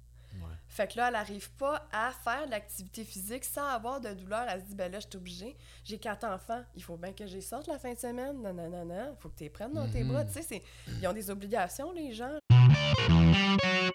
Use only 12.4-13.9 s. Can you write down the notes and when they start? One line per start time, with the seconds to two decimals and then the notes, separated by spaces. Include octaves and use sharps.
12.51 B2
12.70 D2 D5
12.94 A#4 C5
13.09 E2
13.33 G3
13.59 F#4 C#5